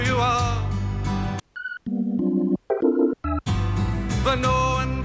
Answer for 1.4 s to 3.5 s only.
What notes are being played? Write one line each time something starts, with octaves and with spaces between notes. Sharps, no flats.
F#6
G3 A#3 B3
F#3 G3 C4 D4 F4
G4 G#4 A#4 C5 E5 G5
C4 D4 E4 F4 A4 A#4
D#2 D4 E5 G#5 E6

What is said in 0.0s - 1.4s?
you are.